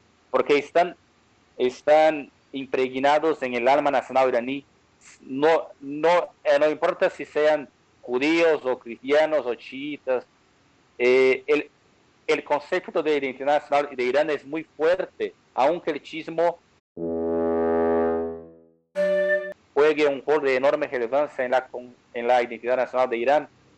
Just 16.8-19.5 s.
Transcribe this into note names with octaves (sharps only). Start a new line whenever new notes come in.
E2
F#3 D5